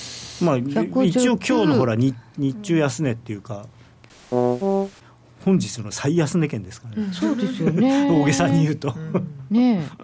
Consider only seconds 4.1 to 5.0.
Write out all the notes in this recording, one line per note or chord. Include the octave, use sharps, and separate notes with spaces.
B2
G3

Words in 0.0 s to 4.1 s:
まあ、一応、今日のほら日、日中安値っていうか、